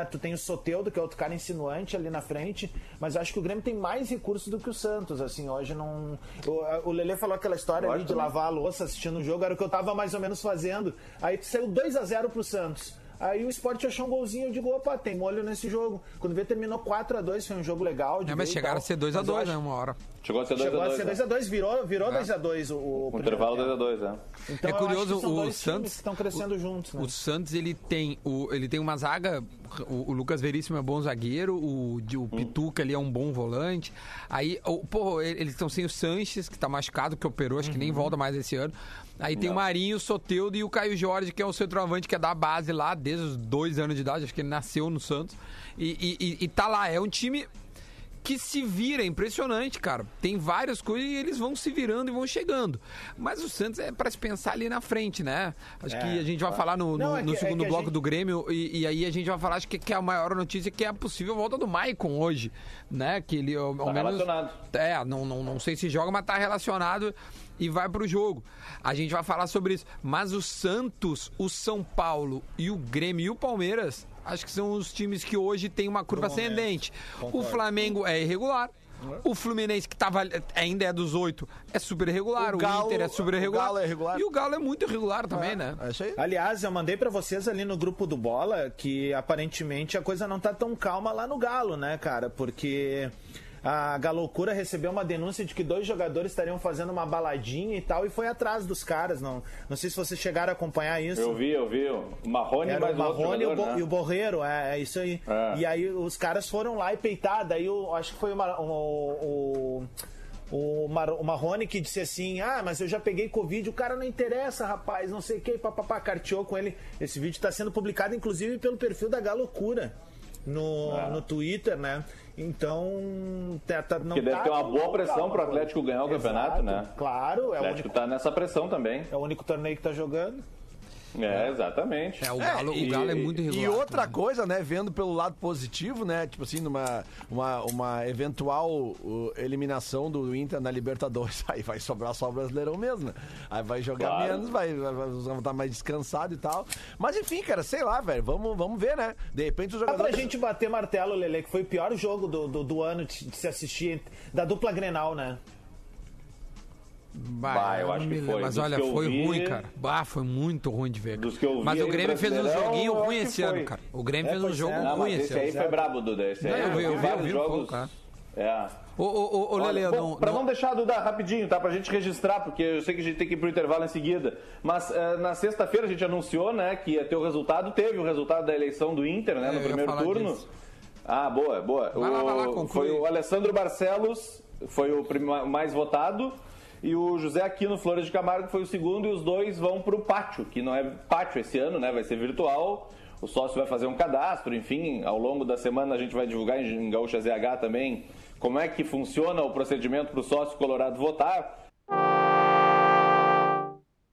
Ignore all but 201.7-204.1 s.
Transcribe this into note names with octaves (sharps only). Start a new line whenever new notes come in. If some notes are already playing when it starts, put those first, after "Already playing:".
D3 F3 A#3 G4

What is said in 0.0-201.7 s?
Tu tem o Soteudo, que é outro cara insinuante ali na frente, mas acho que o Grêmio tem mais recursos do que o Santos, assim, hoje não... O, o Lelê falou aquela história ali de lavar a louça assistindo o jogo, era o que eu tava mais ou menos fazendo, aí saiu 2 a 0 pro Santos. Aí o Sport achou um golzinho, eu digo, opa, tem molho nesse jogo. Quando vê, terminou 4x2, foi um jogo legal. É, mas chegaram a ser 2x2, né, uma hora. Chegou a ser 2x2. Chegou a ser 2x2, né? virou, virou 2x2 é. o, o, o intervalo 2x2, é. Então, é curioso, o Santos estão crescendo o, juntos, né? O Santos, ele tem, o, ele tem uma zaga, o, o Lucas Veríssimo é bom zagueiro, o, o hum. Pituca ali é um bom volante. Aí, o, pô, eles estão sem o Sanches, que tá machucado, que operou, acho uhum. que nem volta mais esse ano. Aí Não. tem o Marinho, o Soteudo e o Caio Jorge, que é o centroavante que é da base lá desde os dois anos de idade, acho que ele nasceu no Santos. E, e, e tá lá, é um time que se vira, é impressionante, cara. Tem várias coisas e eles vão se virando e vão chegando. Mas o Santos é para se pensar ali na frente, né? Acho é, que a gente vai falar no, no, Não, é no que, segundo é bloco gente... do Grêmio e, e, aí a gente vai falar, acho que, que é a maior notícia que é a possível volta do Maicon hoje, né? Que ele ao, ao tá menos. Relacionado. É, não, não, não sei se joga, mas tá relacionado e vai para o jogo. A gente vai falar sobre isso. Mas o Santos, o São Paulo e o Grêmio e o Palmeiras, acho que são os times que hoje têm uma curva ascendente. O Flamengo é irregular. O Fluminense, que tava, ainda é dos oito, é super irregular. O, Galo, o Inter é super irregular. O Galo é irregular. E o Galo é muito irregular também, é, né? É isso aí. Aliás, eu mandei para vocês ali no grupo do Bola que aparentemente a coisa não tá tão calma lá no Galo, né, cara? Porque a Galocura recebeu uma denúncia de que dois jogadores estariam fazendo uma baladinha e tal, e foi atrás dos caras. Não, não sei se vocês chegaram a acompanhar isso. Eu vi, eu vi. O Marrone Era o Marrone jogador, e, o né? e o Borreiro, é, é isso aí. É. E aí os caras foram lá e peitaram. Daí eu acho que foi uma, o, o o, Mar, o Marrone que disse assim: Ah, mas eu já peguei Covid, o cara não interessa, rapaz, não sei o que, papapá, carteou com ele. Esse vídeo está sendo publicado, inclusive, pelo perfil da Galocura no, ah. no Twitter, né? Então, tá, tá, não Porque deve tá ter uma boa pressão para o Atlético ganhar o Exato, campeonato, né? Claro, é o Atlético está nessa pressão também. É o único torneio que está jogando. É, exatamente. É, o Galo é, e, o Galo é muito irregular. E outra também. coisa, né, vendo pelo lado positivo, né, tipo assim, numa uma, uma eventual uh, eliminação do Inter na Libertadores, aí vai sobrar só o Brasileirão mesmo, né? Aí vai jogar claro. menos, vai, vai, vai estar mais descansado e tal. Mas enfim, cara, sei lá, velho, vamos, vamos ver, né? De repente os jogadores... Dá pra gente bater martelo, Lele, que foi o pior jogo do, do, do ano de, de se assistir, da dupla Grenal, né? Bah, bah eu acho que foi. Mas olha, foi vi, ruim, cara. Bah, foi muito ruim de ver. Dos que eu vi mas o Grêmio fez um joguinho ruim esse ano, cara. O Grêmio é, fez um jogo é. ruim esse ano. Esse aí foi brabo, Duda. Esse aí, eu vi, eu vi, eu vi jogos... cara. É. Ô, ô, ô, Lele, não, pra não... não deixar, Duda, rapidinho, tá? Pra gente registrar, porque eu sei que a gente tem que ir pro intervalo em seguida. Mas uh, na sexta-feira a gente anunciou, né, que ia ter o resultado. Teve o resultado da eleição do Inter, né, no primeiro turno. Disso. Ah, boa, boa. Vai o, lá, vai lá, foi o Alessandro Barcelos, foi o mais votado e o José Aquino Flores de Camargo foi o segundo e os dois vão para o pátio, que não é pátio esse ano, né? Vai ser virtual. O sócio vai fazer um cadastro, enfim, ao longo da semana a gente vai divulgar em Gaúcha ZH também como é que funciona o procedimento para o sócio colorado votar.